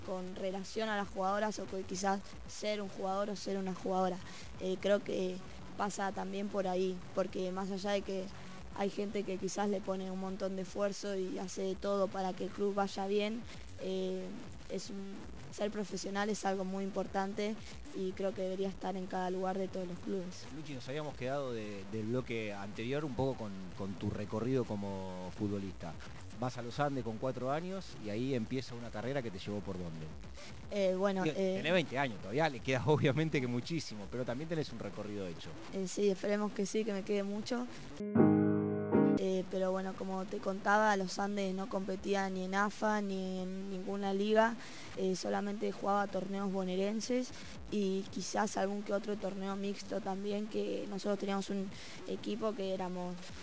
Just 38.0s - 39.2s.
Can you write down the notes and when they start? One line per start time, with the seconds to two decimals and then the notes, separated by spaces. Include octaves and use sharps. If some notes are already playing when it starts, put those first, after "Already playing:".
Already playing: G#3
38.15 G#2 D#3 G#3
38.92 D#3 G#3 C#4 A#4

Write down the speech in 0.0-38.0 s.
con relación a las jugadoras o que quizás ser un jugador o ser una jugadora. creo que pasa también por ahí, porque más allá de que hay gente que quizás le pone un montón de esfuerzo y hace de todo para que el club vaya bien. Eh, es ser profesional es algo muy importante y creo que debería estar en cada lugar de todos los clubes. Luchi, nos habíamos quedado del bloque anterior un poco con tu recorrido como futbolista vas a los Andes con cuatro años y ahí empieza una carrera que te llevó por dónde. Eh, bueno, eh, tenés 20 años todavía, le queda obviamente que muchísimo, pero también tenés un recorrido hecho. Eh, sí, esperemos que sí, que me quede mucho,